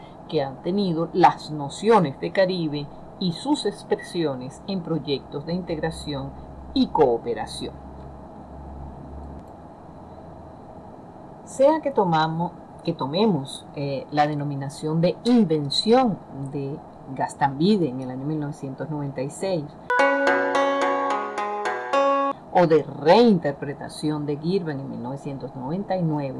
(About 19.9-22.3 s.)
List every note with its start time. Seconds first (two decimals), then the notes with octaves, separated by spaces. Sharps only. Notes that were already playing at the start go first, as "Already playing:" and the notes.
Already playing: B4
19.99 C#4
20.27 B2
20.55 C#4
20.81 B2
21.10 G#3
21.38 G#3
21.65 B2
21.93 C#4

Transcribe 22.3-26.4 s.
o de reinterpretación de Girvan en 1999,